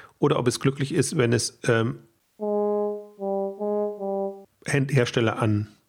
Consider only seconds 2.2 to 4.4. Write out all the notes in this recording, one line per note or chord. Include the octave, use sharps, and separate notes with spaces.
G#3
G3
G#3
G3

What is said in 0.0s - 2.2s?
oder ob es glücklich ist, wenn es ähm,